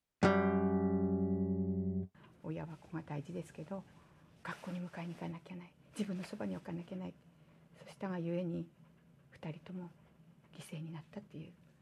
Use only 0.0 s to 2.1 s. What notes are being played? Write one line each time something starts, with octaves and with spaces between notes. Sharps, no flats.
F#2 G3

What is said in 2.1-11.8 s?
親は子が大事ですけど学校に迎えに行かなきゃない。自分のそばに置かなきゃない。そしたがゆえに 2人とも 犠牲になったっていう